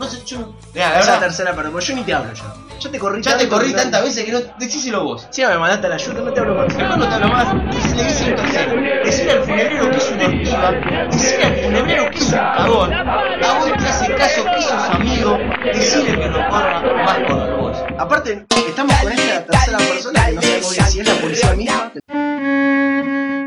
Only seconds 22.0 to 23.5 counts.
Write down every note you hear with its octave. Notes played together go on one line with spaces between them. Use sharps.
D4
C#4
C#4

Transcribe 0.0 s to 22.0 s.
No sé, yo. Mirá, la verdad, tercera, pero yo ni te hablo ya. Yo te corrí ya te corrí no- tantas veces que no. Decíselo vos. Sí, me mandaste a la ayuda, no te hablo más. No, no te hablo más. Y le dice un tercero. Decirle al funebrero que es una ortiva. Decirle al funebrero que es un cagón. A vos te hace caso que sos amigo. Decirle que no corra más con vos. Aparte, estamos con esta tercera persona que no sabemos si es la policía misma que